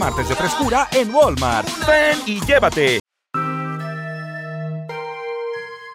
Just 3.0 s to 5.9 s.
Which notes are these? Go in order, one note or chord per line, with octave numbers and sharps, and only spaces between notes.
D#3 C4 G4 E6
E5 A6
A#4 G5 C6
C6 G#6